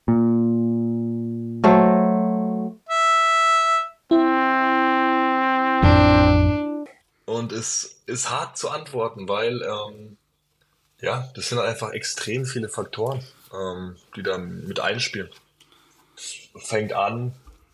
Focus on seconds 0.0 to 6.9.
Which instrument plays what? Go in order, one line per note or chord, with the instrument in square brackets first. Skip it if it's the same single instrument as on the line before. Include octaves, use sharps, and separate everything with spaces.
[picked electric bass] A#2
[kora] F#3 A3 C5
[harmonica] E5
[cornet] C4 [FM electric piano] E4
[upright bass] A1 F2 [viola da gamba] D4